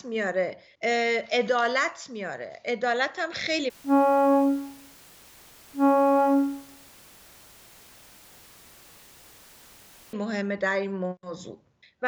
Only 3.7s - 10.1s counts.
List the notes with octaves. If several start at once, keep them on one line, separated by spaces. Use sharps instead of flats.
C#4
C#4